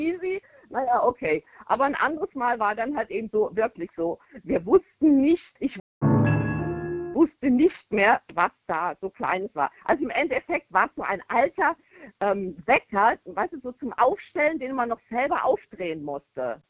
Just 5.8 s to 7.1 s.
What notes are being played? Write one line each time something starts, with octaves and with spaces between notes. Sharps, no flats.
E2 A2 C#3 A3 D4
D#2 G#6 E7
F4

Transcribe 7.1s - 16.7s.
wusste nicht mehr, was da so Kleines war. Also im Endeffekt war es so ein alter ähm, Wecker, weißt du, so zum Aufstellen, den man noch selber aufdrehen musste.